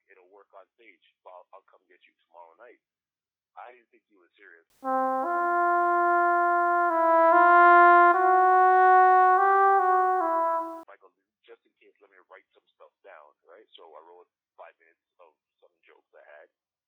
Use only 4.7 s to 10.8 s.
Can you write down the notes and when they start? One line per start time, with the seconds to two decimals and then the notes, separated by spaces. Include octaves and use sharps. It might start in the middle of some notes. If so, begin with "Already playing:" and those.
4.84 C4
5.25 F4
6.90 E4
7.32 F4
8.14 F#4
9.38 G4
9.79 F#4
10.21 E4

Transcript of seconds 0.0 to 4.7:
It'll work on stage, but I'll, I'll come get you tomorrow night. I didn't think he was serious.